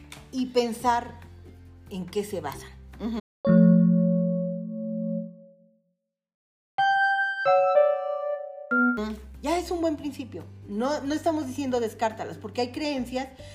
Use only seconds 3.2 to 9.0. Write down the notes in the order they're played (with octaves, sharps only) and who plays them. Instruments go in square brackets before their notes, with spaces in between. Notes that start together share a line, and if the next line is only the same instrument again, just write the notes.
[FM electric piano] F3 A3 C#5
[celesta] G5 [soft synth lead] G6
[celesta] C#5 F#5 [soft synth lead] E6
[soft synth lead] D5
[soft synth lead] B3 [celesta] F6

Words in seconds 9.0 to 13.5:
Ya es un buen principio. No, no estamos diciendo descártalas, porque hay creencias.